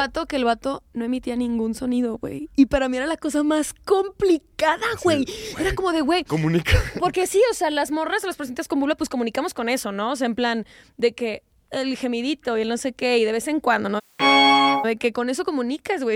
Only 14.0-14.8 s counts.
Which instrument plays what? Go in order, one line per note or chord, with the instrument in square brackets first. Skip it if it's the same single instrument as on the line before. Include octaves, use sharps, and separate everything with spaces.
[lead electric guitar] C#3 [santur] G#3 C#4 [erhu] C#6